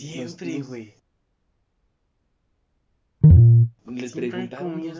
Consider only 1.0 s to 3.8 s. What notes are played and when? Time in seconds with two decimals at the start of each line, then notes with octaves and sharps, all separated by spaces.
3.24 D#3
3.30 F2
3.36 A#2